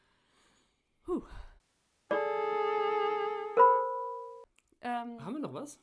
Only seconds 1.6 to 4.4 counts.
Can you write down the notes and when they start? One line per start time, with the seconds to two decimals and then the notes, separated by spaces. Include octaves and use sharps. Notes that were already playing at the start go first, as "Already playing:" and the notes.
2.11 G#4 A4 D5
3.57 A#4 C5 B5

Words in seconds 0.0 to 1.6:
Puh.